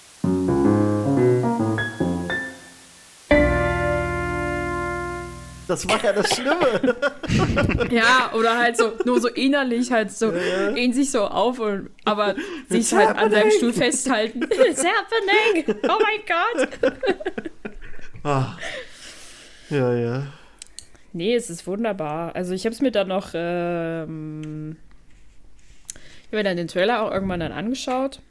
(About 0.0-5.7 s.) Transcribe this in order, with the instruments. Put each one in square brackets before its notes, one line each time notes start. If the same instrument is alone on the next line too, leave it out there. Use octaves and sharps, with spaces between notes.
[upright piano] F#2
C#2
G#2
C#3
B2
A#3
A2
G#6
F2
A6
[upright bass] B1 E2 [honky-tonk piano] D4 B6 [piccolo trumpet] F4 [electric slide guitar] D5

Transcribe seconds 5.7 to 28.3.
Das war ja das Schlimme. Ja, oder halt so, nur so innerlich halt so, ihn sich so auf und, aber sich halt an seinem. Stuhl festhalten. It's happening! Oh mein Gott! Ah. Ja, ja. Nee, es ist wunderbar. Also ich habe es mir dann noch, ähm, ich habe mir dann den Trailer auch irgendwann dann angeschaut.